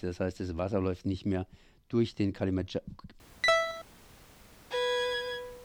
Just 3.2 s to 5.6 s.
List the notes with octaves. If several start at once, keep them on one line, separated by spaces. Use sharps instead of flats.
E5 B6
B4 G#6